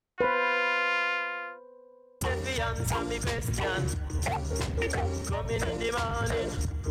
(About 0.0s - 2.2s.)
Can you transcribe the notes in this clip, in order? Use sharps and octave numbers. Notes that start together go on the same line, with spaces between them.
F4 B4 C5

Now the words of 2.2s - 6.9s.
said the answer me question. Coming in the morning,